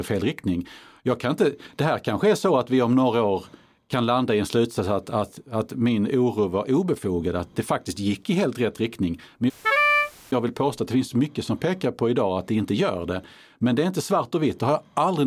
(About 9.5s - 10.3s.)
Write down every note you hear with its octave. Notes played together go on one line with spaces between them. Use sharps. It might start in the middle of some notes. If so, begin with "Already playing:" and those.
A4
C#5
D5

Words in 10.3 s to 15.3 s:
jag vill påstå att det finns mycket som pekar på idag att det inte gör det. Men det är inte svart och vitt, det har jag aldrig